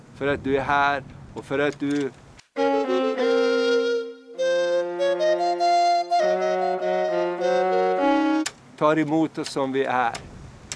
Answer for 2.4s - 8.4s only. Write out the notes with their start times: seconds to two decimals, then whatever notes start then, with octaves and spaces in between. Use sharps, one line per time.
2.57 C#4 A#4
2.72 A4
2.87 C4 F#4
3.02 A4
3.17 C4 A#4 C5
4.38 F3 C5
4.99 C#5
5.19 D#5
5.39 F5
5.59 F5
6.11 F5
6.19 F#3 D#5
6.40 D#5
6.60 F5
6.80 F#3 D#5
7.11 F3
7.41 F#3 C5
7.71 A#4
8.01 C#4 D#4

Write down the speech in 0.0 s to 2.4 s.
för att du är här och för att du